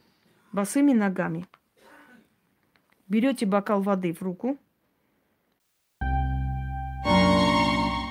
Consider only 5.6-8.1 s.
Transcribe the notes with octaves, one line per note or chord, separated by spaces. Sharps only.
C2 G5
F#2 A#2 D4 A#5 C6 C#6